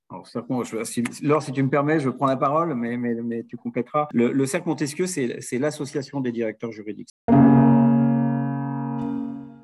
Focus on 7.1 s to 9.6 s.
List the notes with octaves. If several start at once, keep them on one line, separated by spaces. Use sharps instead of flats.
C#3 A#3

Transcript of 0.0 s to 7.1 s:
Alors, si, tu me permets, je prends la parole, mais, tu compléteras. Le, le Montesquieu, c'est l'association des directeurs juridiques.